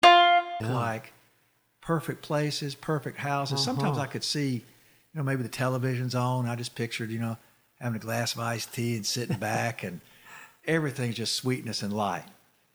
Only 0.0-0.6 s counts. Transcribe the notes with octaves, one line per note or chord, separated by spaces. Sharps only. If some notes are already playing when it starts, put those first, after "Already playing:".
F4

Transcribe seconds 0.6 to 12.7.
yeah. like perfect places, perfect houses. Sometimes Uh-huh. I could see, you know, maybe the television's on. I just pictured, you know, having a glass of iced tea and sitting back, and everything's just sweetness and light.